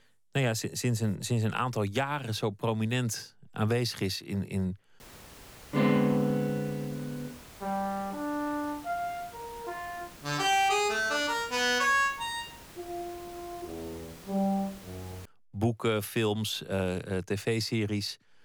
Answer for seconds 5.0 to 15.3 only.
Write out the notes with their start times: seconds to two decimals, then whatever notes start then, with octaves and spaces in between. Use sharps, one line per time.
5.73 D3 G#3 B3 C4
7.61 G3
8.13 D4
8.85 F5
9.33 A#4
9.67 F4
10.24 D3
10.39 G4
10.70 G#4
10.90 A3
11.10 D4
11.28 A#4
11.51 B3
11.80 C#5
12.19 A#5
12.77 F4
13.64 E2
14.27 G3
14.82 F#2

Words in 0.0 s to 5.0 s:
nou ja, sinds, een, sinds een aantal jaren zo prominent aanwezig is in, in